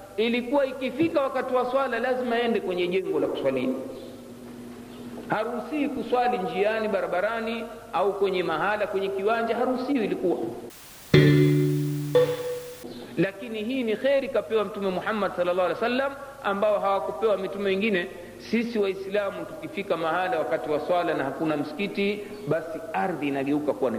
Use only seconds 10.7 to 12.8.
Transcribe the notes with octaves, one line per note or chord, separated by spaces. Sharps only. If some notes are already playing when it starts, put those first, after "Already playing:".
D3 F#4
B4